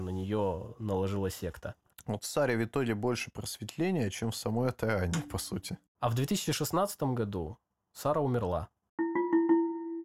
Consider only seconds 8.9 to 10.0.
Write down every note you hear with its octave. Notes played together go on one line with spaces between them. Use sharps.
E4
F4
E4
E4